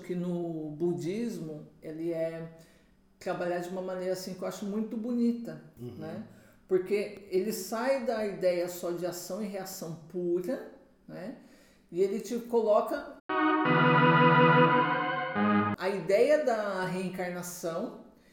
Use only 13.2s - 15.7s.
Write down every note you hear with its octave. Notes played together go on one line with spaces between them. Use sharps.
D#4 F#4
D3 E3 B3 B4 D#6 F6
C5 F#5
G#2 G#3